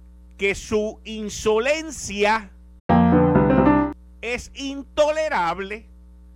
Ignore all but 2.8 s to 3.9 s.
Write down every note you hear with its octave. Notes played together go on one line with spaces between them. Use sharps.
F2 A#3
D3 B3
C2 B3
C4
C2
D4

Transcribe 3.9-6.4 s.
es intolerable.